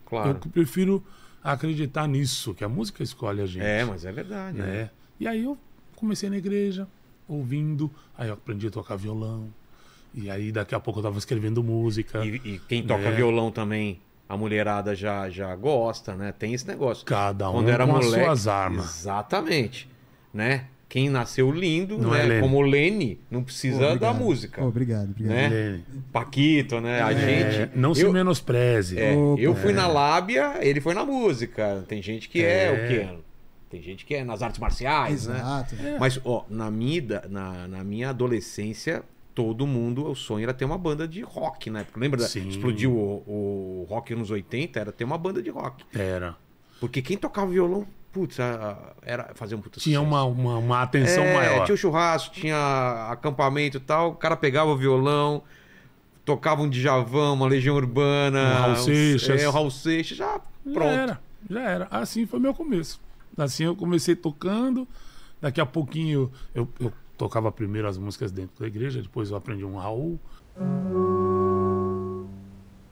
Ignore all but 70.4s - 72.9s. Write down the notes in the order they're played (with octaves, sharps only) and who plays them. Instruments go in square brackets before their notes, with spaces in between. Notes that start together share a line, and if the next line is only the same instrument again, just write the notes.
[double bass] C#3 F#3
[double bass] G2 [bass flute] F#4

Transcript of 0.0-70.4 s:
Claro. Eu prefiro acreditar nisso, que a música escolhe a gente. É, mas é verdade. né? né? E aí eu comecei na igreja, ouvindo, aí eu aprendi a tocar violão. E aí daqui a pouco eu tava escrevendo música. E, e quem toca É. violão também, a mulherada já, já gosta, né? Tem esse negócio. Cada um Quando era com as moleque, suas armas. Exatamente. Né? Quem nasceu lindo, Não né? é Lene. como o Lene, não precisa obrigado. da música. Obrigado, obrigado. Né? Lene. Paquito, né? A É, gente. não se eu, menospreze. é, Opa. eu fui na lábia, ele foi na música. Tem gente que é, É. o quê? Tem gente que é nas artes marciais, né? Exato. Mas, ó, na minha, na, na minha adolescência, todo mundo, o sonho era ter uma banda de rock, né? Porque lembra, da- Sim. explodiu o, o rock nos 80, era ter uma banda de rock. Era. Porque quem tocava violão, putz, a- a- era fazer um puta Tinha uma, uma, uma atenção É, maior. Tinha o churrasco, tinha acampamento e tal, o cara pegava o violão, tocava um Djavão, uma Legião Urbana, Um Raul Seixas. É, o Raul Seixas, já Já pronto. era, já era. Assim foi meu começo. Assim eu comecei tocando, daqui a pouquinho eu, eu tocava primeiro as músicas dentro da igreja, depois eu aprendi um Raul,